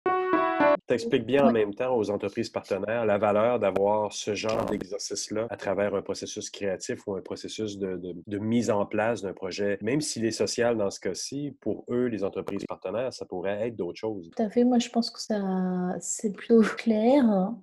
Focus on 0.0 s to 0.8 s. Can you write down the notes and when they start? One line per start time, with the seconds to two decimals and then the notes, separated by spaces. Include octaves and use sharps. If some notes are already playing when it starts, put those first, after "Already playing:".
0.06 F#4
0.33 E4
0.60 D4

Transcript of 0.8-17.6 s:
T'expliques bien en même temps aux entreprises partenaires la valeur d'avoir ce genre d'exercice-là à travers un processus créatif ou un processus de, de- de mise en place d'un projet. Même s'il est social dans ce cas-ci, pour eux, les entreprises partenaires, ça pourrait être d'autres choses. Tout à fait. Moi, je pense que ça, c'est plutôt clair.